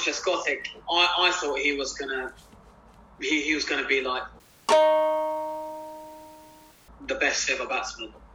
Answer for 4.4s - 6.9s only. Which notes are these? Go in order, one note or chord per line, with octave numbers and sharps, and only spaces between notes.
D#4 A#4 C#6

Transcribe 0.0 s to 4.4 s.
Trescothick, I, I thought he was gonna he, he was gonna be like